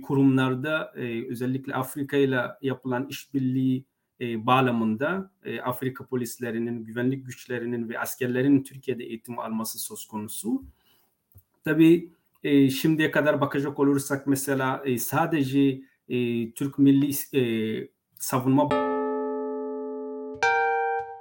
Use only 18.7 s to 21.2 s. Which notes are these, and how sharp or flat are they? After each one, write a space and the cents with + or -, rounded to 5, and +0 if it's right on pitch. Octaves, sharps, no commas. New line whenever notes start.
C4 +0 A4 -45 D5 +0
A#4 +0 G5 +0